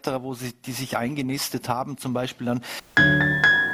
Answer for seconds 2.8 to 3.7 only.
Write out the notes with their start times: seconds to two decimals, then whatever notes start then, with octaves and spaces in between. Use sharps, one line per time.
2.97 D2 D3 F#3 G#6
3.21 A6
3.44 G#6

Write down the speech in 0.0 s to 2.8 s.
wo sie die sich eingenistet haben, zum Beispiel dann